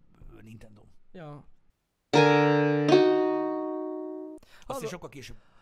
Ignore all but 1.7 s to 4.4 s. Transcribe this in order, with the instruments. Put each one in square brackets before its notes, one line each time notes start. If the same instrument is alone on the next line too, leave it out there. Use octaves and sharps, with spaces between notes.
[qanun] D3 A#4 G#5
D#4 F#4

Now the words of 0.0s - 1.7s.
Nintendo. Ja.